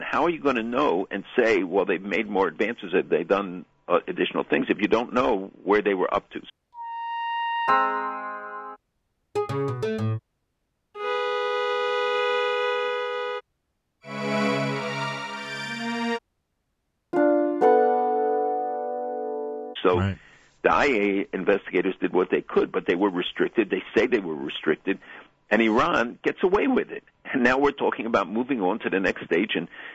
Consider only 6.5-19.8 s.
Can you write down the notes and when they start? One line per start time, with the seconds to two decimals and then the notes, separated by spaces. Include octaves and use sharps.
6.74 A#5
7.68 G#3 C4 E6
9.35 G#4
9.49 C#3
9.68 B2
9.83 A3
9.98 A2
10.98 G#4 B4
14.00 C#3 G#3 B4 E5 C#6 D7
14.67 A#5 D6 F6
15.27 G6 A6 D7
15.63 A#3 A#5
17.13 D4 F4
17.61 B3 A4 F#5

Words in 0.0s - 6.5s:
How are you going to know and say, well, they've made more advances, have they done uh, additional things, if you don't know where they were up to?